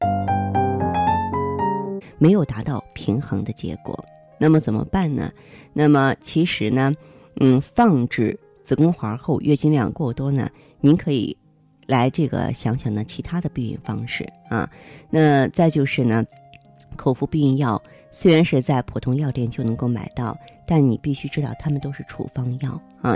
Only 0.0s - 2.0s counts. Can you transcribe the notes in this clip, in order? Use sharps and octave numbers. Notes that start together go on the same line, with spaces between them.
G1 F5
G1 G5
C3 G5
F2 G#5
G#5
F#1 A5
C#3 B5
G3 A#5
G3